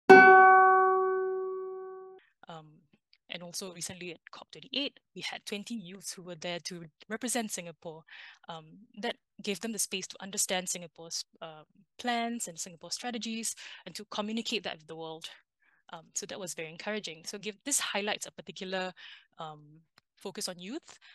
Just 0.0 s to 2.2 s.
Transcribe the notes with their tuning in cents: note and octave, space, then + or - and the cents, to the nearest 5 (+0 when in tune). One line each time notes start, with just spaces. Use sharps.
F#4 +35